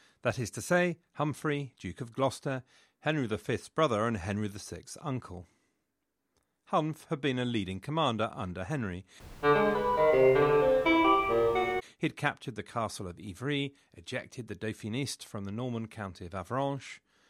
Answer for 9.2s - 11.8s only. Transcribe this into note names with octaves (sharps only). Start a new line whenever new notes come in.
D3
G#3
B4
D#3
C3
D3
C4
E4
G4
A#2
F#4